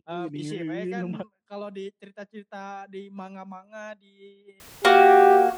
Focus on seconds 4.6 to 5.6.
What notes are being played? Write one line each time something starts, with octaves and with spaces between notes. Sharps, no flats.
A#3 F#4 G4